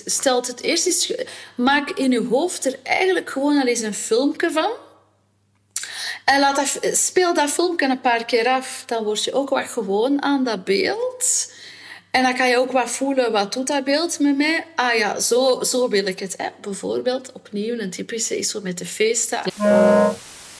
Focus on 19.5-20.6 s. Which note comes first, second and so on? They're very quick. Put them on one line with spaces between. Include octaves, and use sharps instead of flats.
G#3 F#2 B2 F#3